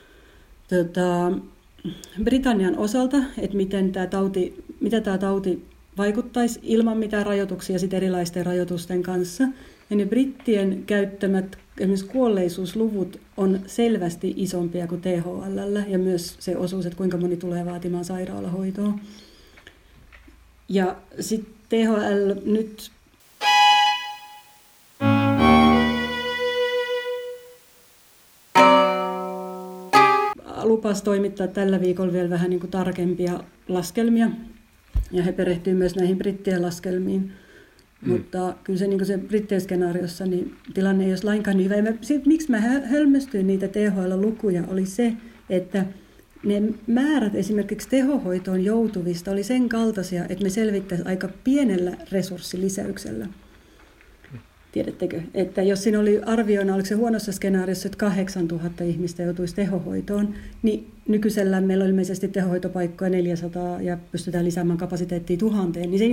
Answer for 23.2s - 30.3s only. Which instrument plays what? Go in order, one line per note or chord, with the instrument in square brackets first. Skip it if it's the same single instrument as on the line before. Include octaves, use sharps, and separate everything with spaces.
[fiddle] G#5 B5
[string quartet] A2 C#4
D#2 G5 C#6
B4
[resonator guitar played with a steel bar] F#3 C4 D5
G4 G#4 G#5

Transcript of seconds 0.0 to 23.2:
tota, Britannian osalta, että miten tämä tauti, mitä tämä tauti vaikuttaisi ilman mitään rajoituksia sit erilaisten rajoitusten kanssa. Ja ne brittien käyttämät esimerkiksi kuolleisuusluvut on selvästi isompia kuin THL ja myös se osuus, että kuinka moni tulee vaatimaan sairaalahoitoa. Ja sitten THL nyt